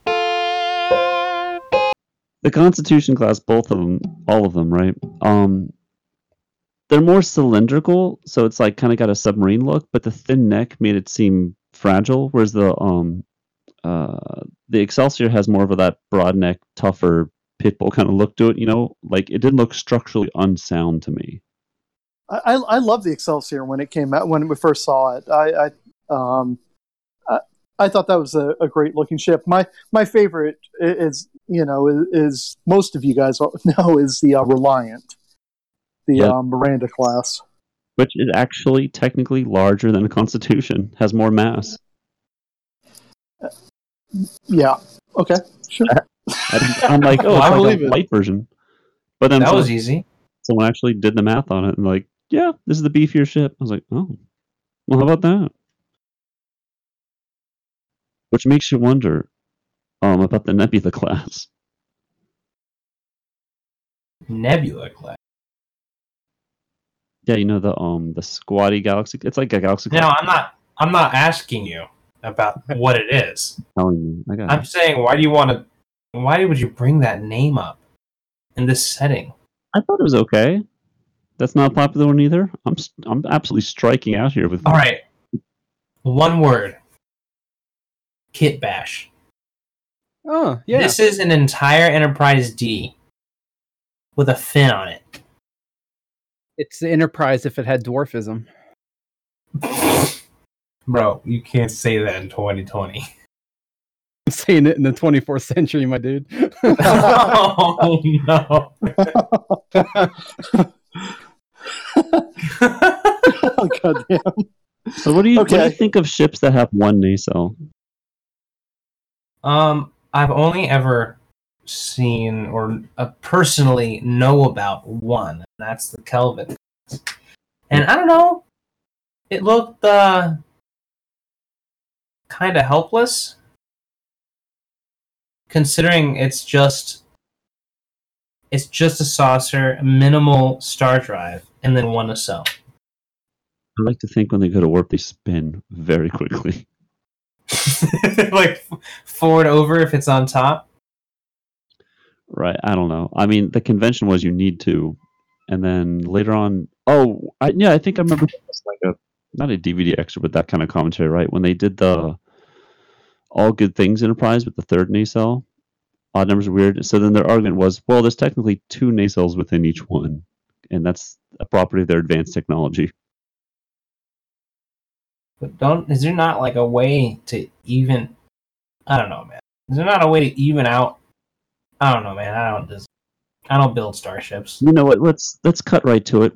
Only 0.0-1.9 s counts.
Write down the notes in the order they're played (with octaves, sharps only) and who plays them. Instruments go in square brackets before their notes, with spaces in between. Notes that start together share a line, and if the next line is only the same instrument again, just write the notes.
[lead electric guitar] F4 [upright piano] A4
[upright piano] C5
[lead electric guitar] G#4 [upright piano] C5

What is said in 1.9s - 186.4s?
the Constitution class, both of them, all of them, right? Um, they're more cylindrical, so it's like kind of got a submarine look, but the thin neck made it seem fragile. Whereas the um, uh, the Excelsior has more of that broad neck, tougher pitbull kind of look to it. You know, like it didn't look structurally unsound to me. I, I I love the Excelsior when it came out when we first saw it. I, I um I, I thought that was a, a great looking ship. My my favorite is you know is, is most of you guys know is the uh, Reliant, the Yeah. um, Miranda class. Which is actually technically larger than a Constitution, has more mass. Yeah. Okay. Sure. I- I'm like, oh, I it's like believe a it. light version. But then that someone, was easy someone actually did the math on it and like, yeah, this is the beefier ship. I was like, oh, well, how about that? Which makes you wonder um, about the Nebula class. nebula class Yeah, you know the um the squatty galaxy. It's like a galaxy. no i'm not i'm not asking you about what it is telling you. I'm saying why do you want to why would you bring that name up in this setting I thought it was okay. That's not a popular one either. I'm s- I'm absolutely striking out here with. all right one word kit bash Oh, yeah. This is an entire Enterprise D with a fin on it. It's the Enterprise if it had dwarfism. Bro, you can't say that in 2020. I'm saying it in the 24th century, my dude. oh no. oh, God damn. So what do you what do you think of ships that have one nacelle? um, I've only ever seen or uh, personally know about one. and That's the Kelvin. And I don't know. It looked uh, kind of helpless, considering it's just it's just a saucer, minimal star drive, and then one nacelle. I like to think when they go to warp, they spin very quickly. like forward over if it's on top. Right. I don't know. I mean, the convention was you need to, and then later on, oh, I, yeah, I think I remember it like a not a DVD extra, but that kind of commentary, right? When they did the All Good Things Enterprise with the third nacelle, odd numbers are weird. So then their argument was, well, there's technically two nacelles within each one, and that's a property of their advanced technology. But don't is there not like a way to even I don't know, man. Is there not a way to even out I don't know, man. I don't just I don't build starships. You know what? Let's let's cut right to it.